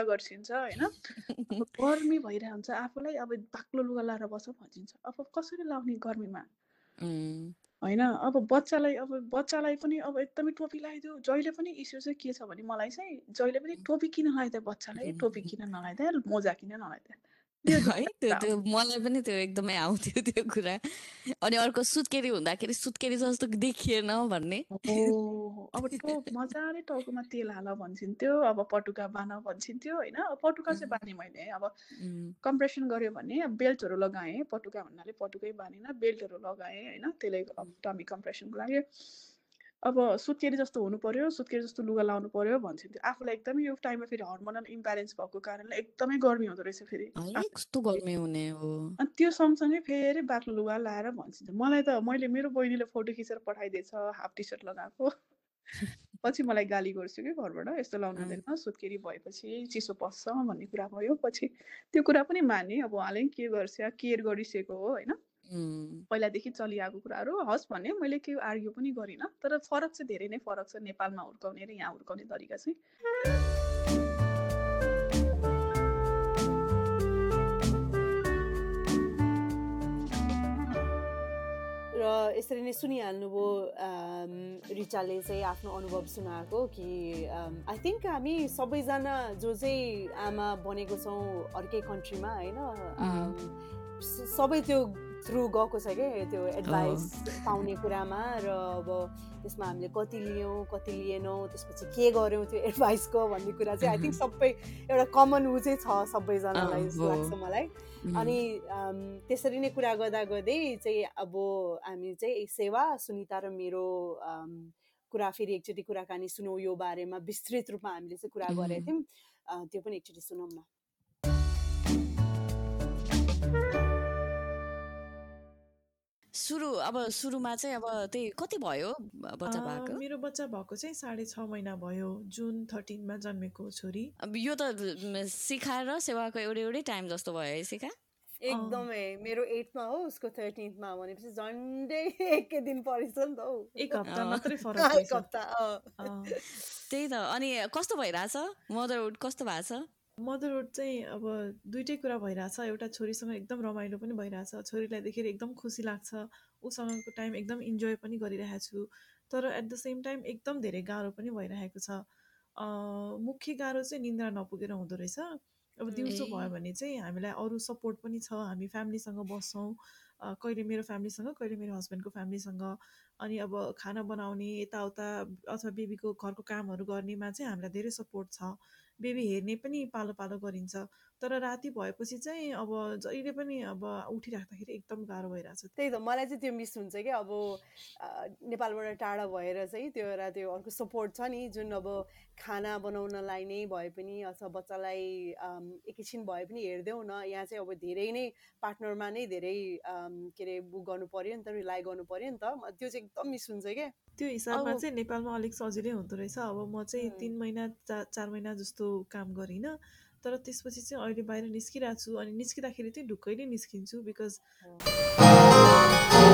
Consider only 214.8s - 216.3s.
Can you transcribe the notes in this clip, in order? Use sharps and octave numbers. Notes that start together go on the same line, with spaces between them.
D5
A#1 G#2 D#3 A#3 G#5
C4 G#4
F#4 D5
F#5 G#5
A#1 D#2 F#3 D4 G#4 A5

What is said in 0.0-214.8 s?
गर्छिन्छ होइन? गर्मी भइरहेको हुन्छ आफूलाई अब बाक्लो लुगा लगाएर बस्छ भनिन्छ। अब कसरी लाउने गर्मीमा? होइन? अब बच्चालाई अब बच्चालाई पनि अब एकदमै टोपी लगाइदियो जहिले पनि इस्यु चाहिँ के छ भने मलाई चाहिँ जहिले पनि टोपी किन लगाइदियो बच्चालाई टोपी किन नलाइदिए मोजा किन नलाइदिए है? त्यो त्यो मलाई पनि त्यो एकदमै आउँथ्यो त्यो कुरा। अनि अर्को सुत्केरी हुँदाखेरि सुत्केरी जस्तो देखिएन भन्ने। अब टाउक मजाले टाउकोमा तेल हाल भन्छन्थ्यो अब पटुका बान भन्छन्थ्यो होइन? पटुका चाहिँ बाने मैले अब कम्प्रेसन गऱ्यो भने बेल्टहरू लगाएँ पटुका भन्नाले पटुकै बानेन बेल्टहरू लगाएँ होइन? त्यसले टमी कम्प्रेसनको लागि। अब सुत्केरी जस्तो हुनु पर्यो सुत्केरी जस्तो लुगा लाउनु पर्यो भन्छ त्यो आफूलाई एकदमै यो टाइममा फेरि हर्मोनल इम्ब्यालेन्स भएको कारणले एकदमै गर्मी हुँदो रहेछ फेरि। कस्तो गर्मी हुने हो? अनि त्यो सँगसँगै फेरि बाक्लो लुगा लाएर भन्छ मलाई त मैले मेरो बहिनीले फोटो खिचेर पठाइदिएछ हाफ टी सर्ट लगाएको। पछि मलाई गाली गर्छु कि घरबाट यस्तो लाउनु हुँदैन सुत्केरी भएपछि चिसो पस्छ भन्ने कुरा भयो पछि। त्यो कुरा पनि माने अब उहाँले के गर्छ केयर गरिसकेको हो होइन? पहिलादेखि चलिआएको कुराहरू हस् भने मैले केही आर्ग्यु पनि गरिनँ तर फरक चाहिँ धेरै नै फरक छ नेपालमा हुर्काउने र यहाँ हुर्काउने तरिका चाहिँ। र यसरी नै सुनिहाल्नुभयो रिचाले चाहिँ आफ्नो अनुभव सुनाएको कि आई थिङ्क हामी सबैजना जो चाहिँ आमा बनेको छौँ अर्कै कन्ट्रीमा होइन? सबै त्यो थ्रु गएको छ क्या त्यो एडभाइस पाउने कुरामा र अब त्यसमा हामीले कति लियौँ कति लिएनौँ त्यसपछि के गऱ्यौँ त्यो एडभाइसको भन्ने कुरा चाहिँ आई थिङ्क सबै एउटा कमन ऊ चाहिँ छ सबैजनालाई जस्तो लाग्छ मलाई। अनि त्यसरी नै कुरा गर्दा गर्दै चाहिँ अब हामी चाहिँ सेवा सुनिता र मेरो कुरा फेरि एकचोटि कुराकानी सुनौ यो बारेमा विस्तृत रूपमा हामीले चाहिँ कुरा गरेको थियौँ। त्यो पनि एकचोटि सुनौँ न। सुरु अब सुरुमा चाहिँ अब त्यही कति भयो बच्चा भएको? मेरो बच्चा भएको चाहिँ साढे छ महिना भयो जुन थर्टिनमा जन्मेको छोरी। अब यो त सिकाएर सेवाको एउटै एउटै टाइम जस्तो भयो है सिका? एकदमै। मेरो एटमा हो उसको थर्टिन्थमा भनेपछि झन्डै एकै दिन परेछ नि त हौ। एक हप्ता मात्रै फरक एक हप्ता त्यही त। अनि कस्तो भइरहेछ? मदरहुड कस्तो भएको छ? मदरहुड चाहिँ अब दुइटै कुरा भइरहेछ। एउटा छोरीसँग एकदम रमाइलो पनि भइरहेछ। छोरीलाई देखेर एकदम खुसी लाग्छ। उसँगको टाइम एकदम इन्जोय पनि गरिरहेको छु। तर एट द सेम टाइम एकदम धेरै गाह्रो पनि भइरहेको छ। मुख्य गाह्रो चाहिँ निन्द्रा नपुगेर हुँदो रहेछ। अब दिउँसो भयो भने चाहिँ हामीलाई अरू सपोर्ट पनि छ। हामी फ्यामिलीसँग बस्छौँ। कहिले मेरो फ्यामिलीसँग कहिले मेरो हस्बेन्डको फ्यामिलीसँग। अनि अब खाना बनाउने यताउता अथवा बेबीको घरको कामहरू गर्नेमा चाहिँ हामीलाई धेरै सपोर्ट छ। बेबी हेर्ने पनि पालो पालो गरिन्छ। तर राति भएपछि चाहिँ अब जहिले पनि अब उठिराख्दाखेरि एकदम गाह्रो भइरहेछ त्यही त मलाई चाहिँ त्यो मिस हुन्छ कि अब नेपालबाट टाढा भएर चाहिँ त्यो एउटा त्यो अर्को सपोर्ट छ नि। जुन अब खाना बनाउनलाई नै भए पनि अथवा बच्चालाई एकैछिन भए पनि हेरिदेऊ न। यहाँ चाहिँ अब धेरै नै पार्टनरमा नै धेरै के अरे बुक गर्नु पऱ्यो नि त रिलाइ गर्नु पऱ्यो नि त। त्यो चाहिँ एकदम मिस हुन्छ क्या। त्यो हिसाबमा चाहिँ नेपालमा अलिक सजिलै हुँदो रहेछ। अब म चाहिँ तिन महिना चार महिना जस्तो काम गरिनँ। तर त्यसपछि चाहिँ अहिले बाहिर निस्किरहेको छु अनि निस्किँदाखेरि चाहिँ ढुक्कैले निस्किन्छु because